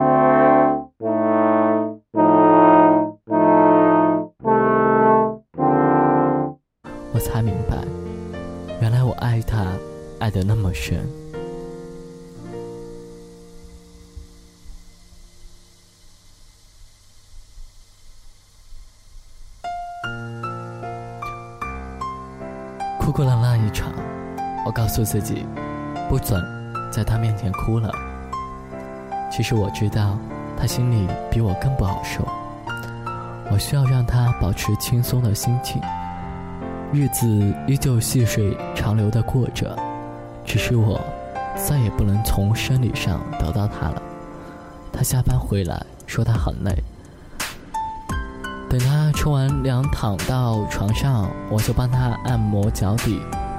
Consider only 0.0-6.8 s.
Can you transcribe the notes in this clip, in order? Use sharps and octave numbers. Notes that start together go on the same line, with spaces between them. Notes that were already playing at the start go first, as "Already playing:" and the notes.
Already playing: D2 D3 A3 C4
A2 A3 D#4
A2 F3 A3 D#4
A2 F3 A3 D#4
C2 C3 D#3 A3
D#2 D3 F3 C4